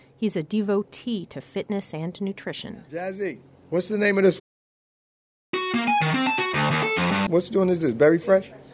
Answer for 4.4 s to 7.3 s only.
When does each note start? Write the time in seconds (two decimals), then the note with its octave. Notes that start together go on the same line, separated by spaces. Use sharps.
5.54 F#4
5.74 A#3
5.88 G#5
6.01 D#3
6.14 C4
6.27 A5
6.38 F#4
6.54 D2
6.71 D#2
6.83 A4
6.96 F2
7.11 G2